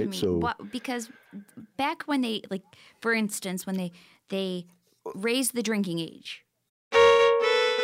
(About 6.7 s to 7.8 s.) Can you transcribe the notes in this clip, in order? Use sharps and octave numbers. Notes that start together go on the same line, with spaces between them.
A#4 C#5
A4 B4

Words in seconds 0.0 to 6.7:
to me. So, what, because back when they like for instance when they they raised the drinking age.